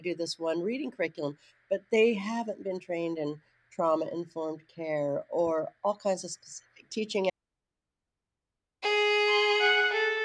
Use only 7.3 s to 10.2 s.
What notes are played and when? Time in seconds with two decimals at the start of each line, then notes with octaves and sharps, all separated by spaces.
8.83 G#4
9.28 C6
9.60 F#5
9.93 A4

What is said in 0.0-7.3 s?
do this one reading curriculum but they haven't been trained in trauma informed care or all kinds of specific teaching